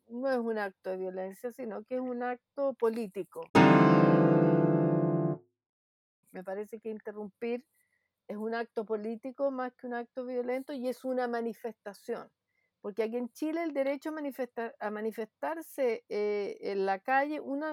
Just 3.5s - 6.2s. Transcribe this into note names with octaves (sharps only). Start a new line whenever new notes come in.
D3 E3 F3 G3 C4 D#4